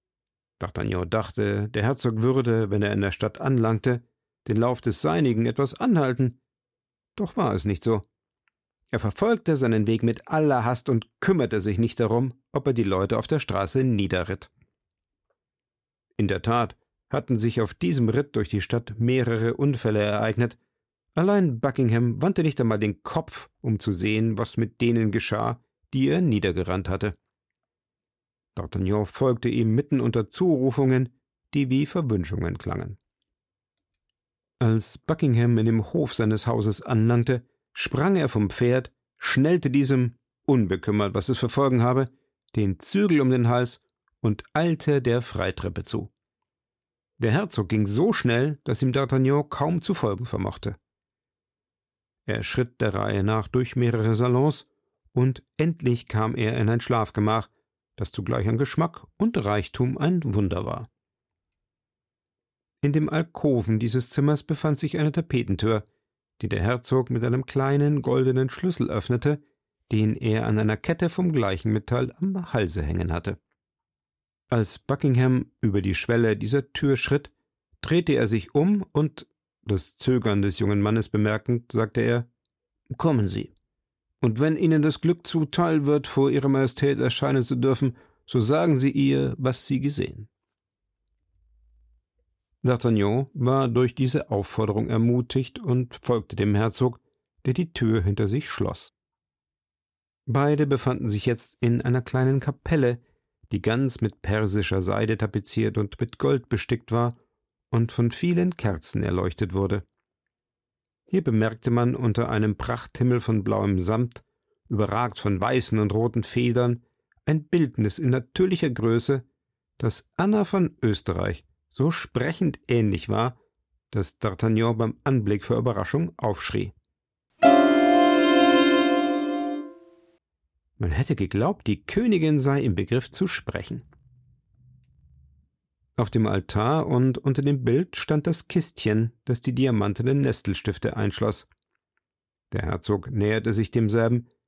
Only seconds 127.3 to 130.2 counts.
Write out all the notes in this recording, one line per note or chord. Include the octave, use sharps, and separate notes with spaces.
C#4 D4 E4 F4 G4 C5 E5 F5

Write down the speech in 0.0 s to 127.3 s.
D'Artagnan dachte, der Herzog würde, wenn er in der Stadt anlangte, den Lauf des Seinigen etwas anhalten. Doch war es nicht so. Er verfolgte seinen Weg mit aller Hast und kümmerte sich nicht darum, ob er die Leute auf der Straße niederritt. In der Tat, hatten sich auf diesem Ritt durch die Stadt mehrere Unfälle ereignet. Allein Buckingham wandte nicht einmal den Kopf, um zu sehen, was mit denen geschah, die er niedergerannt hatte. D'Artagnan folgte ihm mitten unter Zurufungen, die wie Verwünschungen klangen. Als Buckingham in dem Hof seines Hauses anlangte, sprang er vom Pferd, schnellte diesem, unbekümmert, was es für Folgen habe, den Zügel um den Hals und eilte der Freitreppe zu. Der Herzog ging so schnell, dass ihm D'Artagnan kaum zu folgen vermochte. Er schritt der Reihe nach durch mehrere Salons, und endlich kam er in ein Schlafgemach, das zugleich an Geschmack und Reichtum ein Wunder war. In dem Alkoven dieses Zimmers befand sich eine Tapetentür, die der Herzog mit einem kleinen goldenen Schlüssel öffnete, den er an einer Kette vom gleichen Metall am Halse hängen hatte. Als Buckingham über die Schwelle dieser Tür schritt, drehte er sich um und, das Zögern des jungen Mannes bemerkend, sagte er Kommen Sie. Und wenn Ihnen das Glück zuteil wird, vor Ihrer Majestät erscheinen zu dürfen, so sagen Sie ihr, was Sie gesehen. D'Artagnan war durch diese Aufforderung ermutigt und folgte dem Herzog, der die Tür hinter sich schloss. Beide befanden sich jetzt in einer kleinen Kapelle, die ganz mit persischer Seide tapeziert und mit Gold bestickt war und von vielen Kerzen erleuchtet wurde. Hier bemerkte man unter einem Prachthimmel von blauem Samt, überragt von weißen und roten Federn, ein Bildnis in natürlicher Größe, das Anna von Österreich so sprechend ähnlich war, dass D'Artagnan beim Anblick vor Überraschung aufschrie.